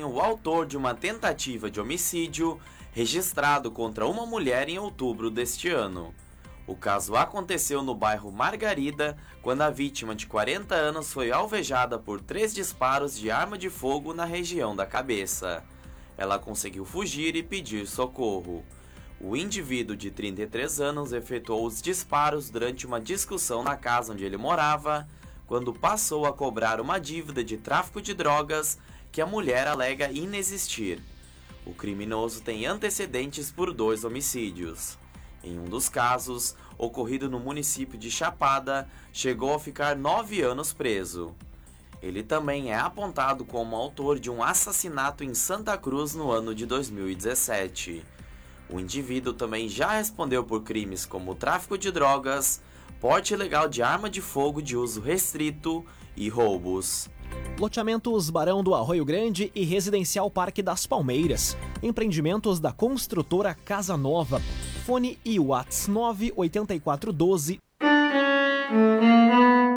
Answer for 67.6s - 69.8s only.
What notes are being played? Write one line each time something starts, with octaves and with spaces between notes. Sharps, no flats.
D4
C#4
A3
A#3
B3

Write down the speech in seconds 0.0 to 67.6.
o autor de uma tentativa de homicídio registrado contra uma mulher em outubro deste ano. O caso aconteceu no bairro Margarida, quando a vítima de 40 anos foi alvejada por três disparos de arma de fogo na região da cabeça. Ela conseguiu fugir e pedir socorro. O indivíduo de 33 anos efetuou os disparos durante uma discussão na casa onde ele morava, quando passou a cobrar uma dívida de tráfico de drogas que a mulher alega inexistir. O criminoso tem antecedentes por dois homicídios. Em um dos casos, ocorrido no município de Chapada, chegou a ficar nove anos preso. Ele também é apontado como autor de um assassinato em Santa Cruz no ano de 2017. O indivíduo também já respondeu por crimes como tráfico de drogas, porte ilegal de arma de fogo de uso restrito e roubos. Loteamentos Barão do Arroio Grande e Residencial Parque das Palmeiras. Empreendimentos da construtora Casa Nova. Fone e Whats 98412